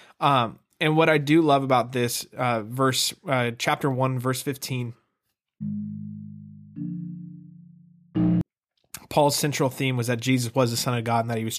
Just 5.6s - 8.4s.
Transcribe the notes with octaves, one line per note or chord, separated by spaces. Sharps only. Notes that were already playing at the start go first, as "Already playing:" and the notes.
Already playing: G#2 D#3 G#3
D3 F3 A#3 D4
A#2 F3 G#3 D#4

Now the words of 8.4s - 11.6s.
Paul's central theme was that Jesus was the Son of God and that he was